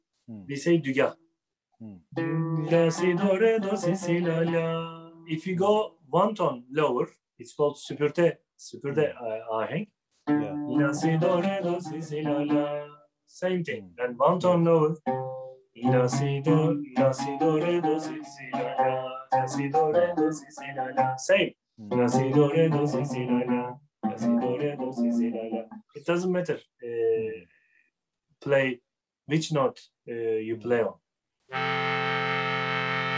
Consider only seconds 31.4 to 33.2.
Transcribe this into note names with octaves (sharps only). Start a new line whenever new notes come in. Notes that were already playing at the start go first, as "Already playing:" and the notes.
C3 F3 C4 A4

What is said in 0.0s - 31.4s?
We say dügah. Mm. La si do re do si si la la. If you go one tone lower, it's called süpürde süpürde uh, ahenk. Yeah. La si do re do si si la la. Same thing. And one tone lower. La si do la si do re do si si la la. La si do re do si si la la. Same. La si do re do si si la la. La si do re do si si la la. It doesn't matter. Uh, play which note uh, you play on.